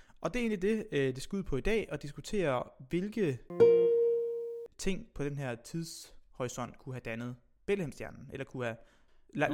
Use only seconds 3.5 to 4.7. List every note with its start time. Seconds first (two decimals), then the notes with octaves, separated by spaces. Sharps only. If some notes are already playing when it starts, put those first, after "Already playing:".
Already playing: F3
3.60 A#4